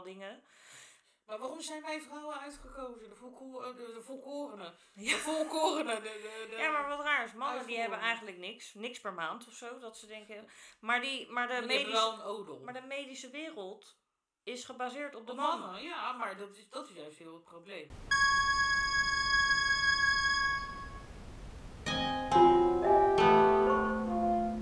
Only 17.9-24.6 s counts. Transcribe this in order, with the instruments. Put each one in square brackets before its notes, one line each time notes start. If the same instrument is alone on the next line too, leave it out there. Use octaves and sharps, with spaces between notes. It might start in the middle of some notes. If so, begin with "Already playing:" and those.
[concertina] C#6 [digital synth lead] G#6
[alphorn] C4 [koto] D#5 G#5
[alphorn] F#3 [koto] C4 [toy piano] F4 G#5
[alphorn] G4 [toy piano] D#5 E5 G#5
[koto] A3 B3
[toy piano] C5 C#6
[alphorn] F4